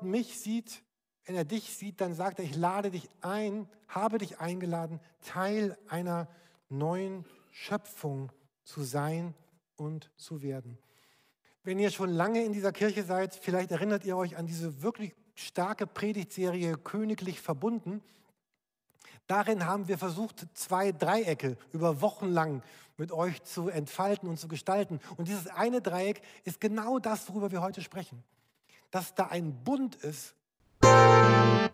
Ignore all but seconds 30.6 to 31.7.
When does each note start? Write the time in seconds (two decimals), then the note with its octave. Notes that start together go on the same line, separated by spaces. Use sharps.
30.83 A#2 G4 A4 A#4 C5 G5
31.23 G3 A3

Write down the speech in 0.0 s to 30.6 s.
mich sieht, wenn er dich sieht, dann sagt er, ich lade dich ein, habe dich eingeladen, Teil einer neuen Schöpfung zu sein und zu werden. Wenn ihr schon lange in dieser Kirche seid, vielleicht erinnert ihr euch an diese wirklich starke Predigtserie Königlich verbunden. Darin haben wir versucht, zwei Dreiecke über Wochen lang mit euch zu entfalten und zu gestalten. Und dieses eine Dreieck ist genau das, worüber wir heute sprechen. Dass da ein Bund ist,